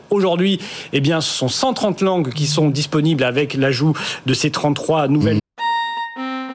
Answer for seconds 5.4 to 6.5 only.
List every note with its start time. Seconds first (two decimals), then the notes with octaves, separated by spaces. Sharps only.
5.59 A#5
6.17 C4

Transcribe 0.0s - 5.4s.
Aujourd'hui, eh bien, ce sont 130 langues qui sont disponibles avec l'ajout de ces 33 nouvelles